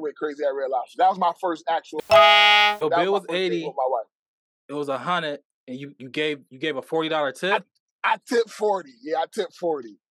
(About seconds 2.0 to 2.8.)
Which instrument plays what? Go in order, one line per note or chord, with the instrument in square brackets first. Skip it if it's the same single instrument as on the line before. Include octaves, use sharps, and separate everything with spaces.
[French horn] G#3 [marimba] E5 G#5 D#6